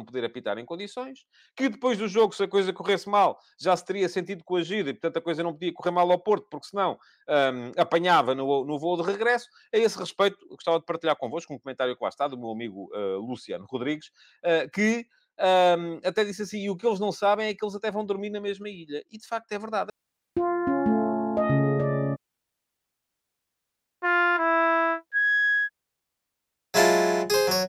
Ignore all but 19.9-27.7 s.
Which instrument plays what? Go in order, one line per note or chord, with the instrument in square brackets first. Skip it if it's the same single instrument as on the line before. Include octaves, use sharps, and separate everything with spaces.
[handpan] F4
C#4
A3
D#5
C#3
D5
[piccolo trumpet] F4
E4
G#6
[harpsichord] F#3 G#3 E4 F4 A5
G#4 C5
F#3 C#5